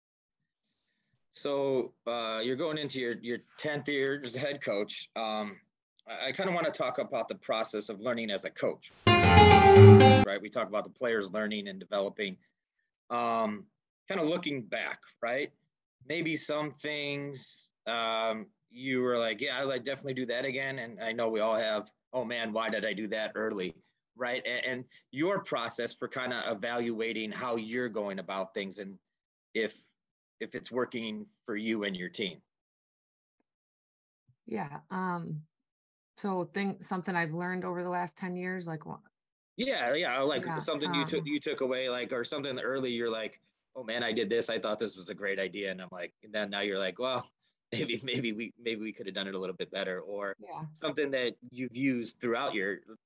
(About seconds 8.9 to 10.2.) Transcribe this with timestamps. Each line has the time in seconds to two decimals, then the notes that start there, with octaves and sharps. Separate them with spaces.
9.07 F4
9.23 F2
9.37 G#4
9.51 G4
9.76 G#2
10.00 C4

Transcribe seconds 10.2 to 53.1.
right? We talk about the players learning and developing. Um, kind of looking back, right? Maybe some things um, you were like, yeah, I definitely do that again. And I know we all have, oh man, why did I do that early? Right. And, and your process for kind of evaluating how you're going about things and if if it's working for you and your team. Yeah. Um, so think something I've learned over the last 10 years, like yeah, yeah, like yeah, something um, you took you took away, like or something early, you're like, oh man, I did this. I thought this was a great idea. And I'm like, and then now you're like, well, maybe, maybe we, maybe we could have done it a little bit better or yeah. something that you've used throughout your,